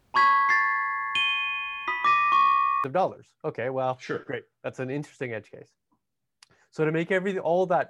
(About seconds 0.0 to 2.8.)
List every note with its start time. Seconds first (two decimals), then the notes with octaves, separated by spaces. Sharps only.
0.14 A5 B5 C#6 G#6 B6
0.49 A6 C7
1.15 D#7 G7
1.88 B5 D#6 B6
2.04 D6 A#6 D#7
2.32 C#6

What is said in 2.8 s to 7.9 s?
of dollars. Okay, well, sure. Great. That's an interesting edge case. So to make everything all that